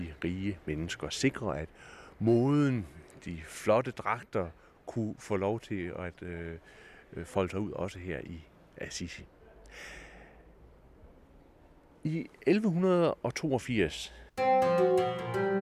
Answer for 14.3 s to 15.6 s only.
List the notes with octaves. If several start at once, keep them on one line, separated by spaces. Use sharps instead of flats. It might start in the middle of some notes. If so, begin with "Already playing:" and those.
C4
F3
F#4
B2
A#2
G3